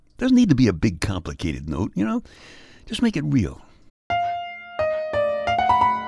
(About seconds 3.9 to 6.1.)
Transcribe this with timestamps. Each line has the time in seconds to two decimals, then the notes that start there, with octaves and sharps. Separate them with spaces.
4.10 F5
4.79 D#5
5.13 D5
5.47 F5
5.58 F#5
5.69 B5
5.81 B5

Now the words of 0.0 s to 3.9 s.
Doesn't need to be a big complicated note, you know. Just make it real.